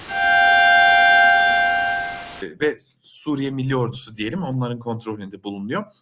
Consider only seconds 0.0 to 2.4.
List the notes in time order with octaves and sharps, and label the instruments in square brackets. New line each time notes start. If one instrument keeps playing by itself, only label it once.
[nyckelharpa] F5 G5